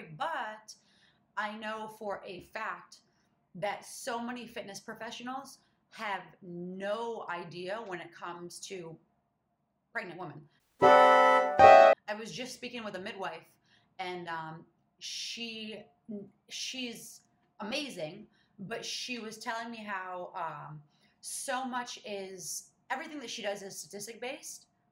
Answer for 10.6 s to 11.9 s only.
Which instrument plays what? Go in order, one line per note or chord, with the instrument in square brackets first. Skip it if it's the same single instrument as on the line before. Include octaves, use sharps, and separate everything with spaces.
[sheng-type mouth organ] C4 A4 B5 [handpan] G4 D5 F#5
[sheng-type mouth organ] F#4 [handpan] A4 C#5 [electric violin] D#5 E5 [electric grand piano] G5